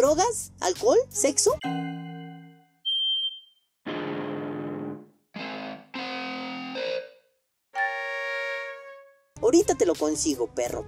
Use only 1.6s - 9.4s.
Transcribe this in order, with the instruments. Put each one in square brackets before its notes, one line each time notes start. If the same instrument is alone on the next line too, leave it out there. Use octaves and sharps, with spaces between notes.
[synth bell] E3 C#4 F#5 G6 C7 F#7
[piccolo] G7
[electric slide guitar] G#2 D3 F4 G#4 D#5
[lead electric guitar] G#3 C4
C4 F#5
A#4 C5
[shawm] A#4 [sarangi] C#5 [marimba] G5 A6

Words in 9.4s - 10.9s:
Ahorita te lo consigo, perro.